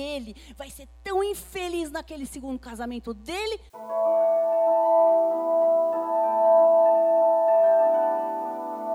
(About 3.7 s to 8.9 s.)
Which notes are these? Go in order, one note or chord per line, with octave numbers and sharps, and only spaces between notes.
A3 B4
C#5
E4 D5
F#5
A3 A5
A5
E4 B5
B5
G3
B3 E4
G3 B5
B3 E4 A5
A3 G5
B5
C#4 E4
A5
A3 A5
C#4 E4 A5
G3 A5
G5
B3 D4 A5
F#5
G3
B3 D4
A3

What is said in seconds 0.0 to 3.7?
ele vai ser tão infeliz naquele segundo casamento dele.